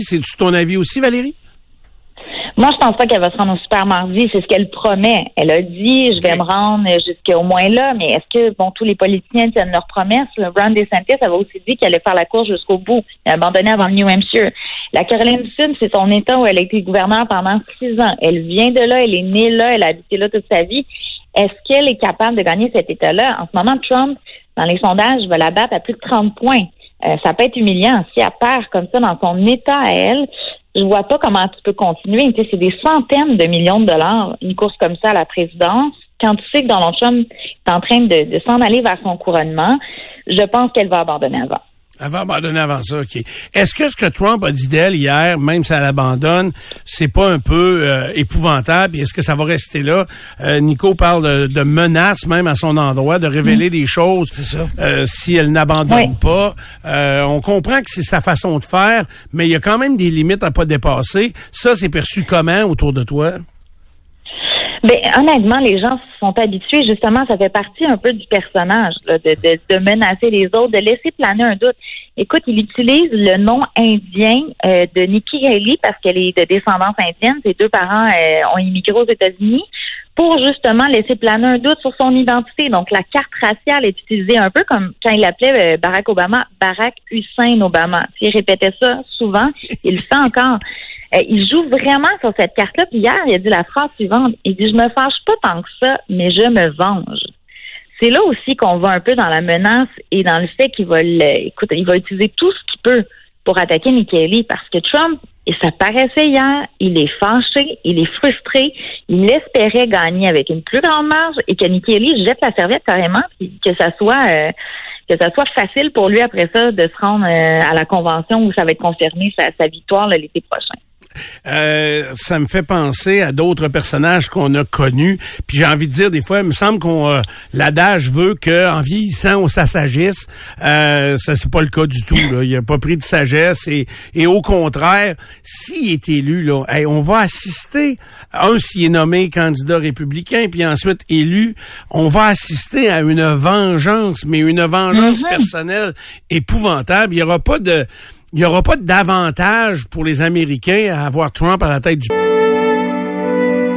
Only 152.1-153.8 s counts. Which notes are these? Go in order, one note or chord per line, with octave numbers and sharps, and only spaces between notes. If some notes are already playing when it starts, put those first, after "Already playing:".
Already playing: F#3 B3 D4 A4
B4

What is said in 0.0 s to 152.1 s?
C'est ton avis aussi, Valérie? Moi, je pense pas qu'elle va se rendre au super mardi. C'est ce qu'elle promet. Elle a dit, je vais me rendre jusqu'au moins là. Mais est-ce que, bon, tous les politiciens tiennent leurs promesses? Ron DeSantis avait aussi dit qu'elle allait faire la course jusqu'au bout. Elle a abandonné avant le New Hampshire. La Caroline du Sud, c'est son État où elle a été gouverneure pendant six ans. Elle vient de là, elle est née là, elle a habité là toute sa vie. Est-ce qu'elle est capable de gagner cet État-là? En ce moment, Trump, dans les sondages, va la battre à plus de 30 points. Euh, ça peut être humiliant. Si elle perd comme ça dans son État à elle, je vois pas comment tu peux continuer. Tu sais, c'est des centaines de millions de dollars, une course comme ça à la présidence. Quand tu sais que Donald Trump est en train de, de s'en aller vers son couronnement, je pense qu'elle va abandonner avant. Elle va abandonner avant ça, OK. Est-ce que ce que Trump a dit d'elle hier, même si elle abandonne, c'est pas un peu euh, épouvantable? Est-ce que ça va rester là? Euh, Nico parle de, menaces même à son endroit, de révéler des choses euh, si elle n'abandonne pas. on comprend que c'est sa façon de faire, mais il y a quand même des limites à pas dépasser. Ça, c'est perçu comment autour de toi? Ben, honnêtement, les gens sont habitués, justement, ça fait partie un peu du personnage, de, de, de, menacer les autres, de laisser planer un doute. Écoute, il utilise le nom indien euh, de Nikki Haley parce qu'elle est de descendance indienne. Ses deux parents euh, ont immigré aux États-Unis pour justement laisser planer un doute sur son identité. Donc, la carte raciale est utilisée un peu comme quand il appelait euh, Barack Obama Barack Hussein Obama. Il répétait ça souvent. Il le fait encore. Euh, il joue vraiment sur cette carte-là. Puis hier, il a dit la phrase suivante. Il dit, je me fâche pas tant que ça, mais je me venge. C'est là aussi qu'on va un peu dans la menace et dans le fait qu'il va, écoute, il va utiliser tout ce qu'il peut pour attaquer Nikki parce que Trump, et ça paraissait hier, il est fâché, il est frustré, il espérait gagner avec une plus grande marge et que Nikki jette la serviette carrément, puis que ça soit euh, que ça soit facile pour lui après ça de se rendre euh, à la convention où ça va être confirmé sa victoire l'été prochain. Euh, ça me fait penser à d'autres personnages qu'on a connus. Puis j'ai envie de dire des fois, il me semble qu'on euh, l'adage veut qu'en vieillissant on s'assagisse. Euh, ça c'est pas le cas du tout. Là. Il a pas pris de sagesse et, et au contraire, s'il est élu, là, on va assister. Un s'il est nommé candidat républicain, puis ensuite élu, on va assister à une vengeance, mais une vengeance Mhm. personnelle épouvantable. Il y aura pas de il n'y aura pas d'avantage pour les Américains à avoir Trump à la tête du